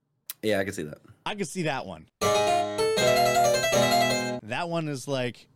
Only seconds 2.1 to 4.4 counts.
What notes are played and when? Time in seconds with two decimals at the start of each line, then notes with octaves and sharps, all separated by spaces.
2.22 G#2 G#3 D5
2.35 G#4
2.47 F4
2.78 A4
2.97 B2 G#3 C5
3.07 E5
3.16 F5
3.26 E5
3.35 F5
3.44 D5
3.54 C5
3.63 E5
3.72 B2 G#3 D5
3.82 E5
3.91 F5
4.01 E5
4.10 C5